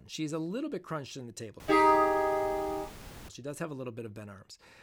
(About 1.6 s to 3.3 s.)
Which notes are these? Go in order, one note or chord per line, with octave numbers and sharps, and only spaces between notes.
D#4 G4 G#4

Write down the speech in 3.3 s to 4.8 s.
She does have a little bit of bent arms,